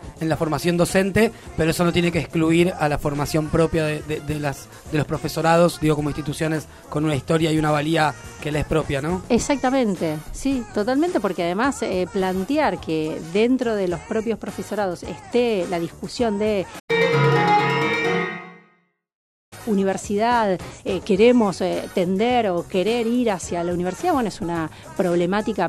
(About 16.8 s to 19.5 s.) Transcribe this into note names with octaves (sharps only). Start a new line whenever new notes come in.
F2 A#4
C5
C#3 F3 G#3 A#4
A#4
F#4
F2 G#4
G#4
C#3 F3 G#3 A#4
A#4
G#2 A#4
A#4
F3 G#3 F#4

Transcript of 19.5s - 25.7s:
universidad, eh, queremos eh, tender o querer ir hacia la universidad, bueno, es una problemática